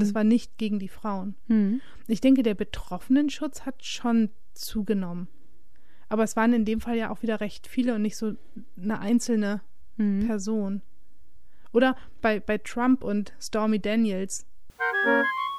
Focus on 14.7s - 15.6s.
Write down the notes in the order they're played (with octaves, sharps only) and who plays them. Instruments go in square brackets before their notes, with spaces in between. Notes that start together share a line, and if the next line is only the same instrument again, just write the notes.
[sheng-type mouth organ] A#4 F#5 C6 [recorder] G6
[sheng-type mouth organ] G4 [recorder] G#6
[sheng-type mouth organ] A#3 C#4 A#4
C6
[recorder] C#6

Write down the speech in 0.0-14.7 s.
es war nicht gegen die Frauen. Mhm. Ich denke, der Betroffenenschutz hat schon zugenommen. Aber es waren in dem Fall ja auch wieder recht viele und nicht so eine einzelne mhm. Person. Oder bei, bei Trump und Stormy Daniels.